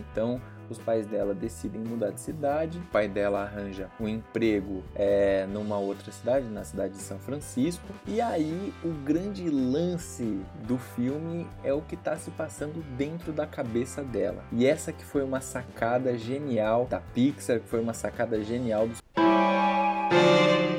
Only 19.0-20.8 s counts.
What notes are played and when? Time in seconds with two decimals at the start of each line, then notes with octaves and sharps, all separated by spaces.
19.17 G3 E4 G4 C5 C#5 G#5
20.11 D3 F3 F#3 D#4 C5 D5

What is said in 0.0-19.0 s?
Então, os pais dela decidem mudar de cidade, o pai dela arranja um emprego é, numa outra cidade, na cidade de São Francisco, e aí o grande lance do filme é o que está se passando dentro da cabeça dela. E essa que foi uma sacada genial da Pixar, que foi uma sacada genial dos